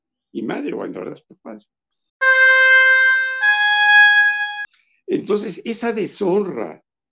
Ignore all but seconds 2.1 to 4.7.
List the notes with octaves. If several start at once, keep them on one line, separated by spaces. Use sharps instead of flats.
C5
G#5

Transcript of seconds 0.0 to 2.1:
y madre o honrarás a tus padres.